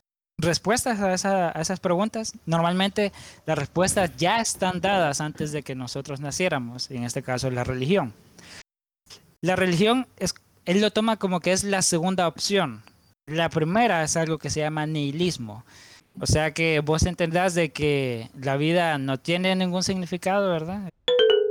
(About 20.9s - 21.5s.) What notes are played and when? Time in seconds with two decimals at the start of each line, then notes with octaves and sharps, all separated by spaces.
21.08 B4
21.19 A4
21.30 G#4